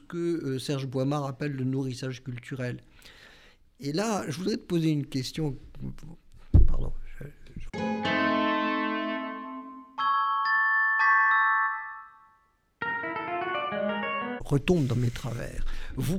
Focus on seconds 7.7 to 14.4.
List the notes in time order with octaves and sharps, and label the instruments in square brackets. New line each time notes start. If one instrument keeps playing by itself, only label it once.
[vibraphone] A3 C5 G#5 [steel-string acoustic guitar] G#4 B4
[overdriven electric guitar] A3 [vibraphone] C4 E5 C6 [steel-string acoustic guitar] D#4
[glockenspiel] A5 C#6 E6 G#6 G7
A6
A5 C#6 D6 G6 A6 B6
E6
[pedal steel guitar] A#4
E4
A4
F4
F#4
D5
G#3
A#4
C#5
B3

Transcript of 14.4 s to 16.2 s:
retombe dans mes travers. Vous